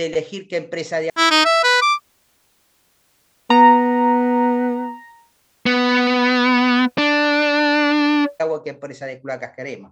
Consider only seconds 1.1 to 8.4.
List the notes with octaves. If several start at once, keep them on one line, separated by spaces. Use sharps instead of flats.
E4
D#4
E5
B4
D6
B3 A#5
B3
D4